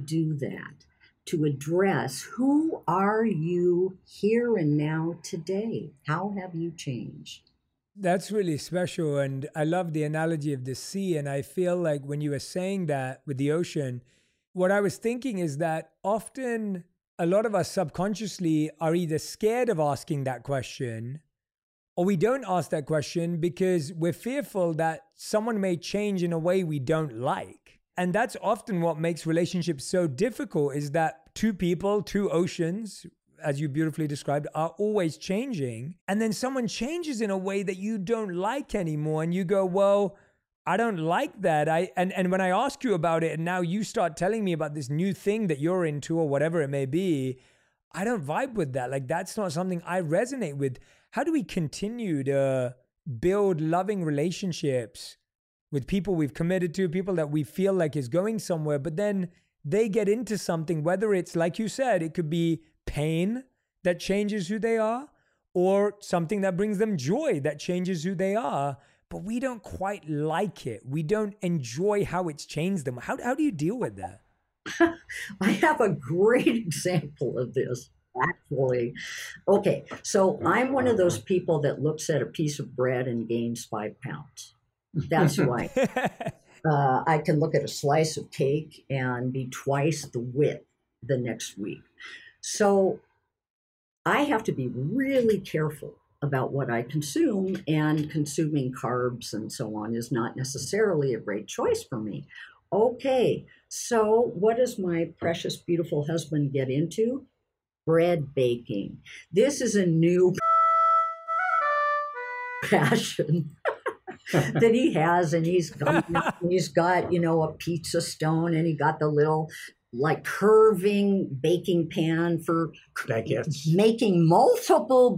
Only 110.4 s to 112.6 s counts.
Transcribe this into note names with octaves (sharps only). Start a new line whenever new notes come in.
E5
E5
F#5
E5
D5
B4